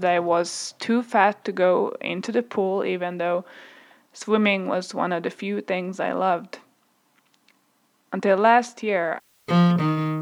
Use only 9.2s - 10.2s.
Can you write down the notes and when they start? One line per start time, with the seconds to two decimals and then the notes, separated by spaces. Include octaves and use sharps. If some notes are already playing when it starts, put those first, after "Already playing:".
9.48 F3
9.80 D#3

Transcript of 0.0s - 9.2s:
that I was too fat to go into the pool even though Swimming was one of the few things I loved. Until last year,